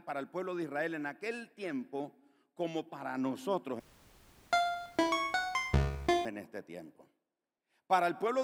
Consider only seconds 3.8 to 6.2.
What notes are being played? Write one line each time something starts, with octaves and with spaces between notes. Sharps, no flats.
F5
E4
C#6
F#5
C6
C#2
F4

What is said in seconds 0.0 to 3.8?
para el pueblo de Israel en aquel tiempo como para nosotros